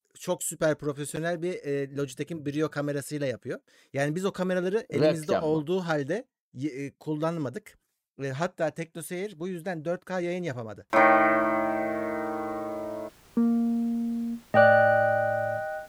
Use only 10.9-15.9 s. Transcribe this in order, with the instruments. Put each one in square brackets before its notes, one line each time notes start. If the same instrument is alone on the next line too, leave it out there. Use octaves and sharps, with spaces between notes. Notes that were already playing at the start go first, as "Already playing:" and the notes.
[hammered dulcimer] A2 D#3
[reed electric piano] A#3
[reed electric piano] A2 D5 [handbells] D#5 G5 F#6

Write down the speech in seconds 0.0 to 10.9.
çok süper profesyonel bir e, Logitech'in Brio kamerasıyla yapıyor. Yani biz o kameraları elimizde Webcam olduğu halde e, kullanmadık. E, hatta TeknoSeyir bu yüzden 4K yayın yapamadı.